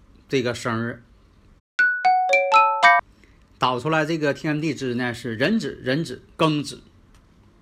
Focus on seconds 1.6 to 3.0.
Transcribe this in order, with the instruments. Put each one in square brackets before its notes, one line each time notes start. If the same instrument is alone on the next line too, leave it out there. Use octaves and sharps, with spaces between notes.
[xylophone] F#6
F#5
C#5 D7
A5 E6 D#7
F5 B5 D6 G6 A#6 C#7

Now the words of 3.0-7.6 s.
导出来这个天地支呢是壬子壬子庚子，